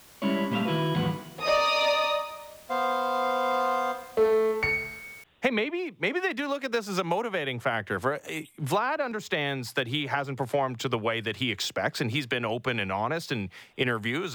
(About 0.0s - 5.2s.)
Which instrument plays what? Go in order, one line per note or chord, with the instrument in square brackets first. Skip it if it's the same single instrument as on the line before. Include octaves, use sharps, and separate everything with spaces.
[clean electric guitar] G3 G#3 C#4 E4 C#5
A#2 G3 A3 C5 E5 F5
D#3 E4 F#4 B4
D#2 G#2 E3 F#3 B4 F#5
[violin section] D5 D#5 A#5 D#6
[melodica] B3 C5 F5
[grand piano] A3
C#7